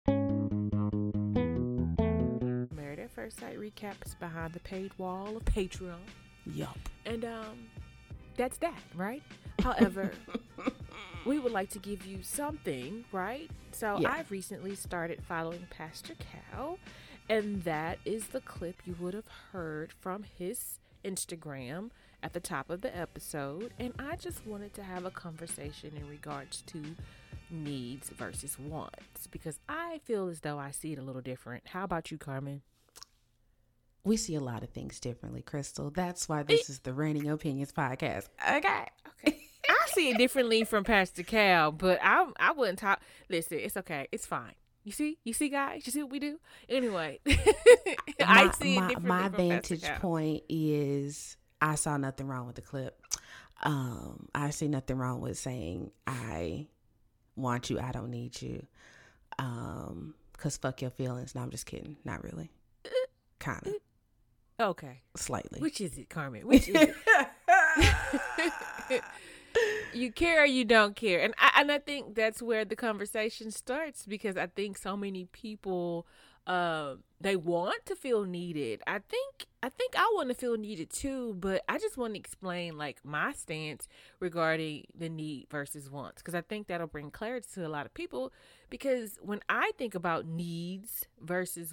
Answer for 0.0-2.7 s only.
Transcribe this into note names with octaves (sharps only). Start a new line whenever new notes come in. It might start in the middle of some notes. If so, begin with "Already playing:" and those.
G#2 C#4
G#2
G#2
G#2
G#2
G#2
E2 B3
B2
E2
E2 A3
B2
B2